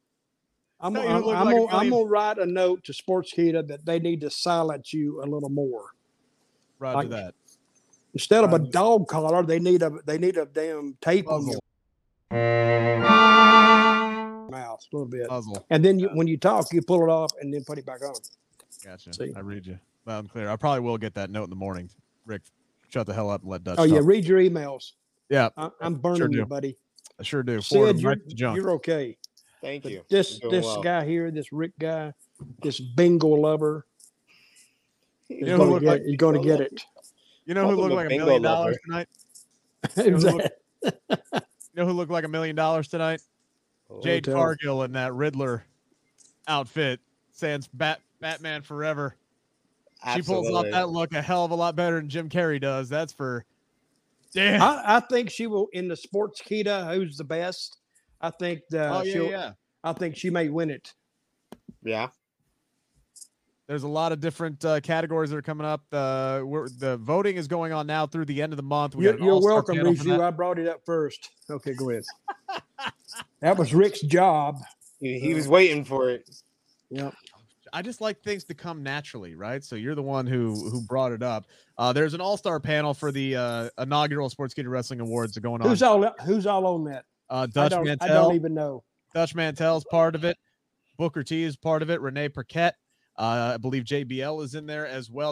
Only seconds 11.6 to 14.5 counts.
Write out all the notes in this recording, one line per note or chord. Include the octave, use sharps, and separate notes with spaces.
A#2
A3 D6 F6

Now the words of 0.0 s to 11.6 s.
I'm, Tell you I'm, I'm like gonna, I'm gonna write a note to Sports Sportskeeda that they need to silence you a little more. Roger Like- that. Instead of a dog collar, they need a they need a damn tape on your